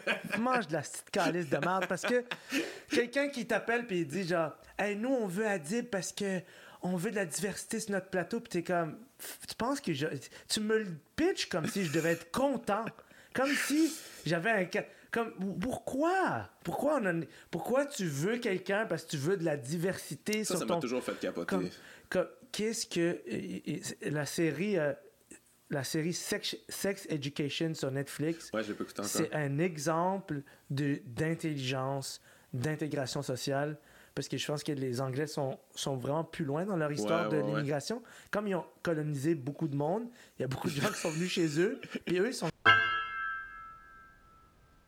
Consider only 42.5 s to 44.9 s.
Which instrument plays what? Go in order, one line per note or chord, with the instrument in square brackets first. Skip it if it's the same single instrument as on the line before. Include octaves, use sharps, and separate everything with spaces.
[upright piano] E6 G6 G#6 C7 F7